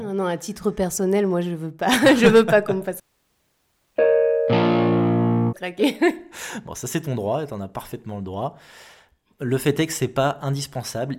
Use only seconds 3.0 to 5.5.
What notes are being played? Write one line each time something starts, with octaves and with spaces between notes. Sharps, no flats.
A#4 C#5 D#5
A#2 F3